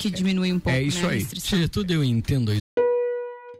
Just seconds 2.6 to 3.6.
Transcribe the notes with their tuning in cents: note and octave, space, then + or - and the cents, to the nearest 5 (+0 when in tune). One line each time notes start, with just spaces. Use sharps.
B4 -30